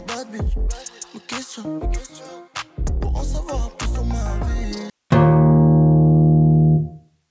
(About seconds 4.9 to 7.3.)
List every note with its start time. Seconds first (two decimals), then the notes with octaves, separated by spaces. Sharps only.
5.12 D#2 A#2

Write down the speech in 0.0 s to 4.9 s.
Bad bitch, me questionne. Pour en savoir plus sur ma vie.